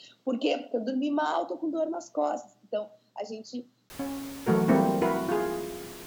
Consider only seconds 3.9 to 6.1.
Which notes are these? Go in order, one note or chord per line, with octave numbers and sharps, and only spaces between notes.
C#4
E3 F#3 A3 F#4 A#4
G3 A#3 C4 E4
E4 F#4 A#4 B4
F4 G#4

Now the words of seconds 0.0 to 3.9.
Por quê? Porque eu dormi mal, estou com dor nas costas. Então, a gente